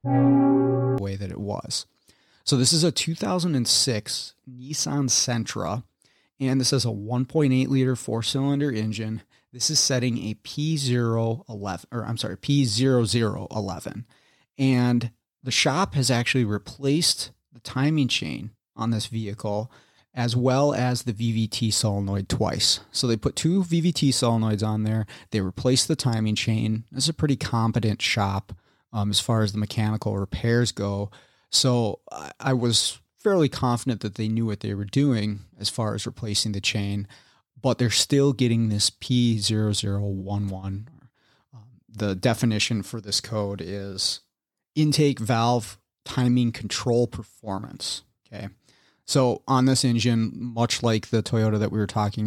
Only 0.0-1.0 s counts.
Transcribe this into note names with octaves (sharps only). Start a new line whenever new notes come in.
B2 C#4 G4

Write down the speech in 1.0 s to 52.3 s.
way that it was. So this is a 2006 Nissan Sentra, and this is a 1.8 liter four cylinder engine. This is setting a P011, or I'm sorry, P0011. And the shop has actually replaced the timing chain on this vehicle as well as the VVT solenoid twice. So they put two VVT solenoids on there. They replaced the timing chain. Is a pretty competent shop um, as far as the mechanical repairs go. So I, I was fairly confident that they knew what they were doing as far as replacing the chain, but they're still getting this P0011. Um, the definition for this code is intake valve timing control performance. Okay. So on this engine, much like the Toyota that we were talking